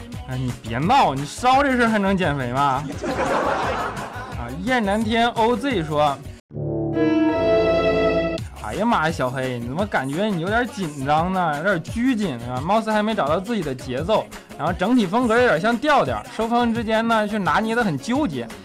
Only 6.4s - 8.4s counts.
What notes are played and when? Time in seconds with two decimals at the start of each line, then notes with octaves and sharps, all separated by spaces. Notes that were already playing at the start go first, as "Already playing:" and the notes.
6.52 D2 A2 D3
6.95 D#4 E4 A#4
7.32 A1 F2 E5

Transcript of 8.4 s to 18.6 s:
哎呀妈呀，小黑，你怎么感觉你有点紧张呢？有点拘谨啊，貌似还没找到自己的节奏，然后整体风格有点像调调，收放之间呢却拿捏的很纠结